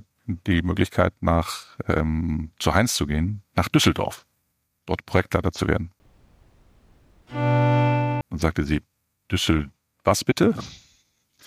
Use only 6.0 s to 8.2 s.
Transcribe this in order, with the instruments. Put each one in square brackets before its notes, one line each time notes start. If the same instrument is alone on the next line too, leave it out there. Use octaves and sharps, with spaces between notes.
[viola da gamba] B2 D4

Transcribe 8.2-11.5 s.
Und sagte sie, Düssel, was bitte?